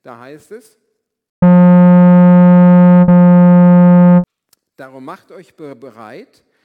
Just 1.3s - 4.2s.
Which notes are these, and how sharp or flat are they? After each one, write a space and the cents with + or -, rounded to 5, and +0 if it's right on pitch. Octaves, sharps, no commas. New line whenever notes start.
F3 +35
F3 +25